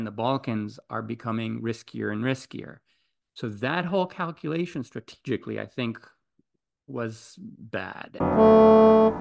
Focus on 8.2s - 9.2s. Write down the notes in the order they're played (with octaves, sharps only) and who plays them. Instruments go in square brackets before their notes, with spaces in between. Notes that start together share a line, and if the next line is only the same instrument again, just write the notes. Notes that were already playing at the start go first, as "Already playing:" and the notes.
Already playing: [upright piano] F#1 F2 D3 F#3 B3
[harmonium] A3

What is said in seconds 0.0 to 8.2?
the Balkans are becoming riskier and riskier. So that whole calculation strategically, I think, was bad